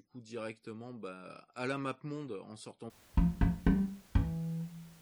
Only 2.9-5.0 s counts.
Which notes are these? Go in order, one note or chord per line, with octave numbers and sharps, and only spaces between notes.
F3
F3
G3
E3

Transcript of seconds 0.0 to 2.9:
coup, directement ben, à la map monde en sortant